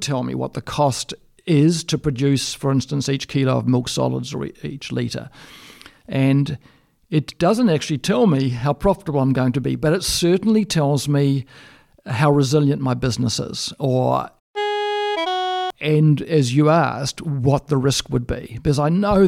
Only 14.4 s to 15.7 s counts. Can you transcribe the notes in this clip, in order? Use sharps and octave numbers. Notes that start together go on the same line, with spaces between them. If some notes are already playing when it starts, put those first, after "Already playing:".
G#4
E4
F#4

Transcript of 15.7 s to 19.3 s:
and as you asked, what the risk would be. Because I know